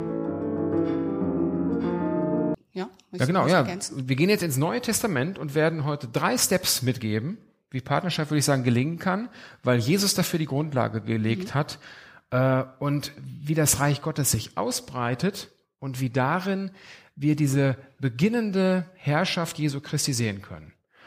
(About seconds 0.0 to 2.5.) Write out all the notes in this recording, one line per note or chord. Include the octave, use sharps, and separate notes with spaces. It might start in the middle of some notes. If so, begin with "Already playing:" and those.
Already playing: E3 A3
C#4
G2
A3
E3
E3
C#3
G3
F2
E3
C#3
A#3
F3
D#4
D3
A#3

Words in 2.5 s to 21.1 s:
ja, ja genau, ja. Ergänzen? Wir gehen jetzt ins Neue Testament und werden heute drei Steps mitgeben, wie Partnerschaft, würde ich sagen, gelingen kann, weil Jesus dafür die Grundlage gelegt mhm. hat äh, und wie das Reich Gottes sich ausbreitet und wie darin wir diese beginnende Herrschaft Jesu Christi sehen können.